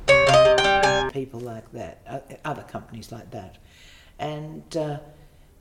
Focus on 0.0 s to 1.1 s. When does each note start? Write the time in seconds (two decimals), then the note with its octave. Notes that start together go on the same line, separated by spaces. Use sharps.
0.08 C3 C#5
0.27 C3 F5
0.34 D#5
0.45 C3
0.58 G5
0.64 G3
0.83 C3 G#5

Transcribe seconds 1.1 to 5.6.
people like that, uh, other companies like that. And uh,